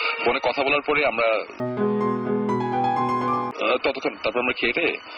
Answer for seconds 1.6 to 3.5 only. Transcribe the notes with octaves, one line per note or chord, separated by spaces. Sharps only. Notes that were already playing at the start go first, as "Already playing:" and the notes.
Already playing: B2 D#5
G#3 B3
B2 C6
G#3 B3
B2 B5
G#5
B3 G5
G#5
B2 C6
C6
B3 C6
D6
C6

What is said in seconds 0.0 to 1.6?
ফোনে কথা বলার পরে আমরা